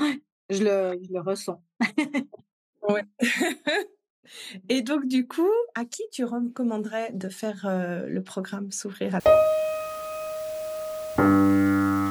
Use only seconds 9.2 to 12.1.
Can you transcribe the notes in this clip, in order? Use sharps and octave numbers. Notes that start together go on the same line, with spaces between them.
D#5
G2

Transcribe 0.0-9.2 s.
je le, je le ressens. Ouais. Et donc, du coup, à qui tu recommanderais de faire euh, le programme S'ouvrir à